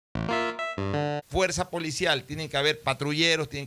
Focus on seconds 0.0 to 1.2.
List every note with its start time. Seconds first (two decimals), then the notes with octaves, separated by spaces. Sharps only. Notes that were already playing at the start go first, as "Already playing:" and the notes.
0.15 A1
0.29 A#3 F4 E5
0.59 E5
0.77 G2
0.93 D3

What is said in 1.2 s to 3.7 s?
fuerza policial, tiene que haber patrulleros, tiene